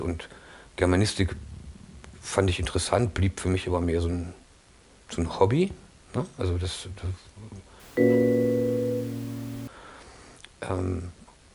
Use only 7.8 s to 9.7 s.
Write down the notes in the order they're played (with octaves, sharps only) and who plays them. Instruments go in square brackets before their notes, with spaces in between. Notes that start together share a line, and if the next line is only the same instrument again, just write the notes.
[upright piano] A#2 A#3 C#4 F#4 [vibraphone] B4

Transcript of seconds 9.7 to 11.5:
das ähm,